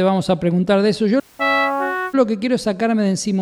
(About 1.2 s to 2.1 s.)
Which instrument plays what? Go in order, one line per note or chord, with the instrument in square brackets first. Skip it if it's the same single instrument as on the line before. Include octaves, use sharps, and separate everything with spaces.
[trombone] C#4 [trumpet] E5
[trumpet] F#4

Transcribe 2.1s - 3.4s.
lo que quiero es sacarme de encima